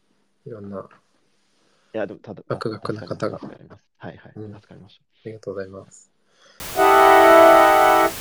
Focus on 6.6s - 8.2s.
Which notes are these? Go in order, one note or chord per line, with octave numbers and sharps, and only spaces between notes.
E4 G4 A4 D#5 E5 F#5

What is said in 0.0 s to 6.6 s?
いろんな、あいや、でもただ、博学な方が。はいはい、うん助かりましりがとうございます。